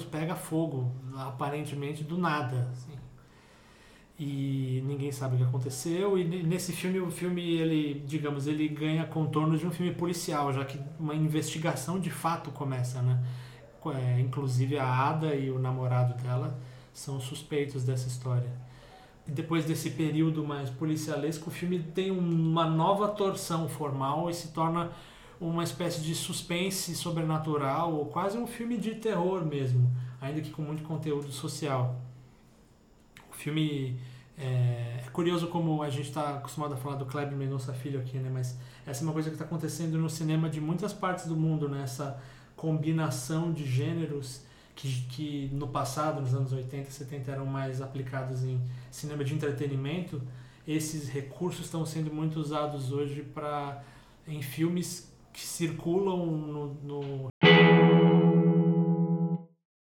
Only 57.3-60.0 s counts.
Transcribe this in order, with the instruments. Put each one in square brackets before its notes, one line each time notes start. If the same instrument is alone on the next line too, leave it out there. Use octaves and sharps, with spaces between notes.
[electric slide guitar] E3 F3 G#4 B4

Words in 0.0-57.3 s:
pega fogo, aparentemente do nada. Assim. E ninguém sabe o que aconteceu. E nesse filme, o filme, ele, digamos, ele ganha contornos de um filme policial, já que uma investigação de fato começa, né? É, inclusive a Ada e o namorado dela são suspeitos dessa história depois desse período mais policialesco, o filme tem uma nova torção formal e se torna uma espécie de suspense sobrenatural, ou quase um filme de terror mesmo, ainda que com muito conteúdo social. Filme é, é curioso como a gente está acostumado a falar do Kleber Mendonça Filho aqui, né? Mas essa é uma coisa que está acontecendo no cinema de muitas partes do mundo, né? Essa combinação de gêneros que, que no passado, nos anos 80 e 70, eram mais aplicados em cinema de entretenimento, esses recursos estão sendo muito usados hoje para em filmes que circulam no, no,